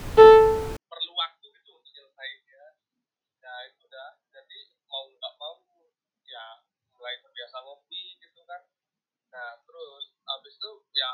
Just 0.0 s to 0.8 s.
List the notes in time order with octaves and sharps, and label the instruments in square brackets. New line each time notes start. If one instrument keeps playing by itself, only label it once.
[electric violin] A4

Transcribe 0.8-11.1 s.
perlu waktu itu untuk selesai ya ya itu udah jadi mau nggak mau ya mulai terbiasa ngopi gitu kan nah terus habis itu ya